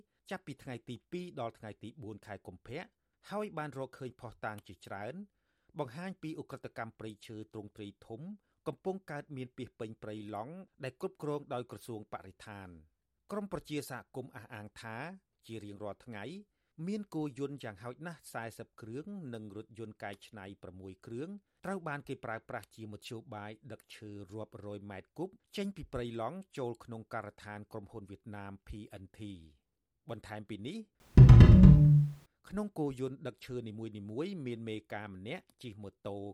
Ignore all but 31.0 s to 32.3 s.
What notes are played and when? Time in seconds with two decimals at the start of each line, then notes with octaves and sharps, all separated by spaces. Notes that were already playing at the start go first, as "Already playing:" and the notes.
31.17 B2
31.29 A#2
31.40 F2
31.52 F#3
31.63 D3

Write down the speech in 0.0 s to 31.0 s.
ចាប់ពីថ្ងៃទី2ដល់ថ្ងៃទី4ខែកុម្ភៈ ហើយបានរកឃើញផុសតាងជាច្រើន បង្ហាញពីអ ுக ្រិតកម្មព្រៃឈើទ្រង់ទ្រីធំ កំពុងកើតមានពីពេញព្រៃឡង់ដែលគ្រប់គ្រងដោយក្រសួងបរិស្ថានក្រមប្រជាសហគមន៍អះអាងថាជារៀងរាល់ថ្ងៃមានគោយន្តយ៉ាងហោចណាស់ 40គ្រឿងនិងរថយន្តកែច្នៃ 6គ្រឿង ត្រូវបានគេប្រើប្រាស់ជាមធ្យោបាយដឹកឈើរាប់រយម៉ែត្រគប់ចេញពីព្រៃឡង់ចូលក្នុងការដ្ឋានក្រុមហ៊ុនវៀតណាម PNT បន្ថែមពីនេះ